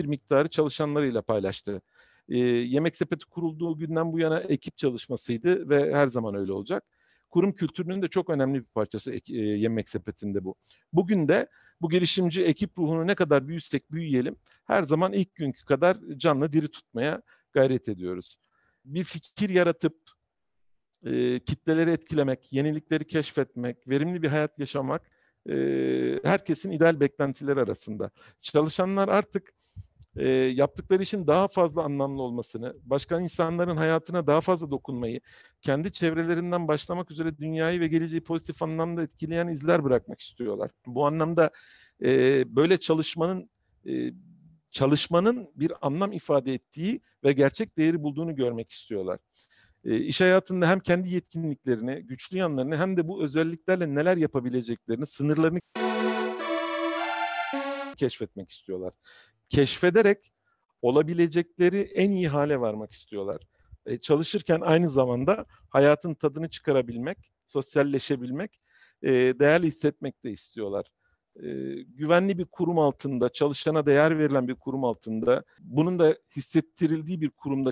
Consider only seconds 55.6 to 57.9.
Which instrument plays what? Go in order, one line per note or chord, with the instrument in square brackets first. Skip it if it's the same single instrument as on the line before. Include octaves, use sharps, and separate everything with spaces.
[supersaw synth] A3 F#4 B4
E4 D5 C#6
F5 G5 A5
C#4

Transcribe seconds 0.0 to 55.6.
miktarı çalışanlarıyla paylaştı. E, Yemek Sepeti kurulduğu günden bu yana ekip çalışmasıydı ve her zaman öyle olacak. Kurum kültürünün de çok önemli bir parçası e, Yemek Sepeti'nde bu. Bugün de bu girişimci ekip ruhunu ne kadar büyüsek büyüyelim her zaman ilk günkü kadar canlı diri tutmaya gayret ediyoruz. Bir fikir yaratıp e, kitleleri etkilemek, yenilikleri keşfetmek, verimli bir hayat yaşamak e, herkesin ideal beklentileri arasında. Çalışanlar artık e, yaptıkları işin daha fazla anlamlı olmasını, başka insanların hayatına daha fazla dokunmayı, kendi çevrelerinden başlamak üzere dünyayı ve geleceği pozitif anlamda etkileyen izler bırakmak istiyorlar. Bu anlamda e, böyle çalışmanın e, çalışmanın bir anlam ifade ettiği ve gerçek değeri bulduğunu görmek istiyorlar. E, iş hayatında hem kendi yetkinliklerini, güçlü yanlarını hem de bu özelliklerle neler yapabileceklerini, sınırlarını